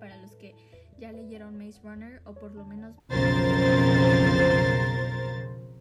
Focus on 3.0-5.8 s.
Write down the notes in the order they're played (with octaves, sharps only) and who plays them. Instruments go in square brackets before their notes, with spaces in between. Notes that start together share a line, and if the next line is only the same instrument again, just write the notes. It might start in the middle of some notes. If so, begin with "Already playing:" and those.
[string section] B1 F2 C#3 A#4 C5 A6